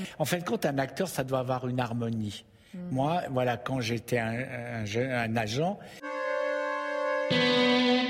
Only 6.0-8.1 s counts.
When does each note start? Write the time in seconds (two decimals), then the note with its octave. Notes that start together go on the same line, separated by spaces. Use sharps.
6.02 D4 C5 C#5
7.32 B3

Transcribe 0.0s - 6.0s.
En fin de compte, un acteur, ça doit avoir une harmonie. Moi, voilà, quand j'étais un, un jeune- un agent,